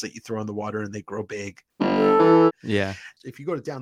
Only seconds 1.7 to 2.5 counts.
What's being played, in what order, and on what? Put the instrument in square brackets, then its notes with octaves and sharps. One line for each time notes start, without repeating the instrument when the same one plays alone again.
[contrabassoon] G1
[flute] A4
[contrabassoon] E3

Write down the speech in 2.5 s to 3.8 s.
yeah. If you go down